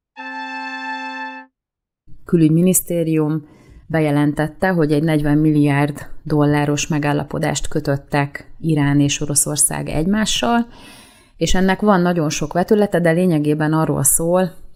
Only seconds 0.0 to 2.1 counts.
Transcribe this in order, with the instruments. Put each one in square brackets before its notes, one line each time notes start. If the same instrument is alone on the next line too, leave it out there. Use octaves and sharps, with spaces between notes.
[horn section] C4 A5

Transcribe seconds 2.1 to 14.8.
külügyminisztérium bejelentette, hogy egy 40 milliárd dolláros megállapodást kötöttek Irán és Oroszország egymással, és ennek van nagyon sok vetülete, de lényegében arról szól,